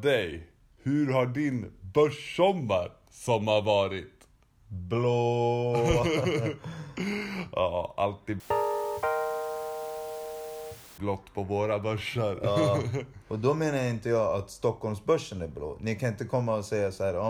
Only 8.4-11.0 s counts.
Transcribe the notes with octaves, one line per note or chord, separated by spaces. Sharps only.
G#4 A#4 D5 A5 A#5
A#4 D#5 G5 C6